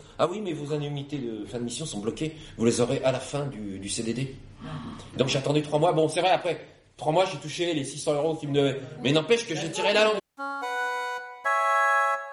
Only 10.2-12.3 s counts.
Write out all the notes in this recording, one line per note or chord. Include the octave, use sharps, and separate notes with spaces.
C#4
B4 F#5
C#5 E5 G#5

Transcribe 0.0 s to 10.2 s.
Ah oui, mais vos indemnités de fin de mission sont bloquées. Vous les aurez à la fin du, du CDD. Donc j'ai attendu trois mois. Bon, c'est vrai, après trois mois, j'ai touché les 600 euros qu'ils me devaient. Mais n'empêche que j'ai tiré la langue.